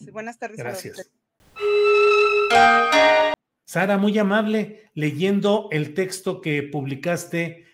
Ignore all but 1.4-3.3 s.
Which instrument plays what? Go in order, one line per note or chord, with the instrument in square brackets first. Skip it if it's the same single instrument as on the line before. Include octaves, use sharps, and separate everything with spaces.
[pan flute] G#4 [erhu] E6
[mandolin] A#3 D#5 G5
[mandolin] D4 F#4 G#4 [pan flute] D#5 [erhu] A#5